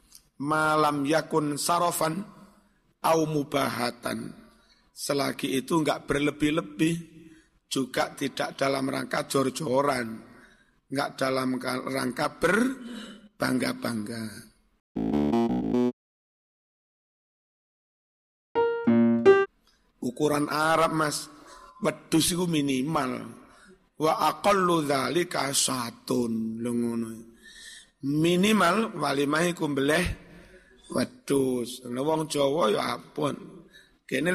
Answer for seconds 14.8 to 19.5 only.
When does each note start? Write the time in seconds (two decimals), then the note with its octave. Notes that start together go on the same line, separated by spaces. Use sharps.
14.95 A1
15.12 D2
15.32 A#2
15.49 B1
15.62 A1
15.74 B2
18.55 A#4
18.87 A#2
19.26 G4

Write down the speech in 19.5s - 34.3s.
Ukuran Arab mas, wedus itu minimal. Wa aqallu dzalika satun ngono. Minimal walimah iku mbeleh wedus. Wong Jawa ya ampun. Kene